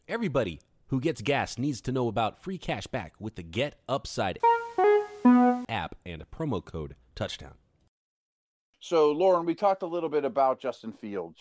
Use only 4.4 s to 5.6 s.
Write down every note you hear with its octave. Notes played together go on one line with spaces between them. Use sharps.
A#4
F#4
G#4
B3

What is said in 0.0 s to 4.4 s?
Everybody who gets gas needs to know about free cash back with the Get Upside